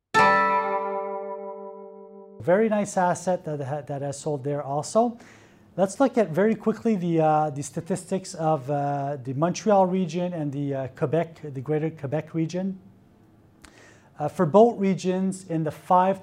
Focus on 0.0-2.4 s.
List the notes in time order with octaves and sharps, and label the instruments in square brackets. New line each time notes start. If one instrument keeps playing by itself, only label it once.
[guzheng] G3 A4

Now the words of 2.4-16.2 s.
very nice asset that, that has sold there also. Let's look at very quickly the, uh, the statistics of uh, the Montreal region and the uh, Quebec, the greater Quebec region. Uh, for both regions in the 5